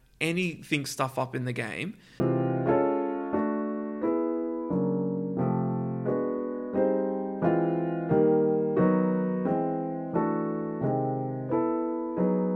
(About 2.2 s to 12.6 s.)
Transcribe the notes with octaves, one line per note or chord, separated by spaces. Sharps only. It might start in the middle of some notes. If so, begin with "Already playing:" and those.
Already playing: C3 E3 G#3 C4 F4
G#3 C#4 F4 A4 C#5
A3 D4 F#4
B3 E4 G#4
C#3 F#3 A#3 D4
C3 F3 A3
G#3 B3 D4 F#4
G3 C4 D#4 G#4 C5
E3 G#3 C4 F4
D#3 G3 A#3
D#3 F#3 B3 D#4 F#4
E3 G#3 C4
E3 A3 D4 F#4 A4
C3 D#3 G#3 C4
B3 E4 A4
F#3 B3 D#4 G#4